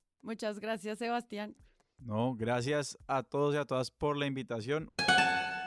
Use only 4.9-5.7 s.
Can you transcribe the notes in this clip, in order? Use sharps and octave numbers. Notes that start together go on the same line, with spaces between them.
G#5
F#5
A5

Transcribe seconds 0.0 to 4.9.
Muchas gracias Sebastián. No, gracias a todos y a todas por la invitación.